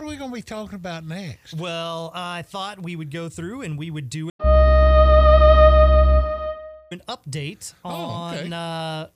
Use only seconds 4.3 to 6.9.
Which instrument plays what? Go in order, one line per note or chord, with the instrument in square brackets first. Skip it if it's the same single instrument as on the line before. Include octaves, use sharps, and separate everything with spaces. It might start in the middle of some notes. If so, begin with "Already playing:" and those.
[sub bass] C2 [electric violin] D#5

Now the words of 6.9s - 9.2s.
an update Oh, okay. on uh,